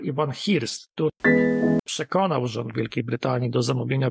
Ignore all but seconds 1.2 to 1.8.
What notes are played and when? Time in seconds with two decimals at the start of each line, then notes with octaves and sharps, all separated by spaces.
1.24 E3 G#3 B3 A6 B6
1.61 E3 G#3 B3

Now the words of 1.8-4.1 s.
przekonał rząd Wielkiej Brytanii do zamówienia